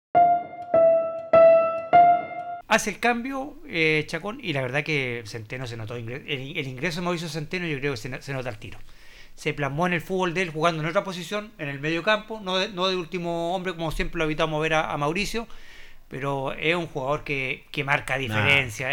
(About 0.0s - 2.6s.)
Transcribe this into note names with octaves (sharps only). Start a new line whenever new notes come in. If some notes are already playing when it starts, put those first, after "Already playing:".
F5
E5
E5
F5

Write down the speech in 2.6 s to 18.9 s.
hace el cambio eh, Chacón y la verdad que Centeno se notó. El, ingreso de Mauricio Centeno yo creo que se, se nota al tiro. Se plasmó en el fútbol de él jugando en otra posición, en el medio campo, no de, no de último hombre como siempre lo evitamos ver a, a Mauricio, pero es un jugador que, que marca diferencia